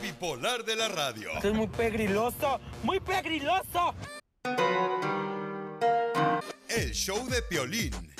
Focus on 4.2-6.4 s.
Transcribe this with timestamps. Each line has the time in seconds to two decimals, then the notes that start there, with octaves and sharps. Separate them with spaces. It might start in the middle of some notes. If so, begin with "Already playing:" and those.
4.45 B3
4.58 F3 F#3 F#4 B4
5.02 D#3 G3
5.81 A#3
6.15 F2 G#2 D#3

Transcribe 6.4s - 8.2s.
El show de Piolín,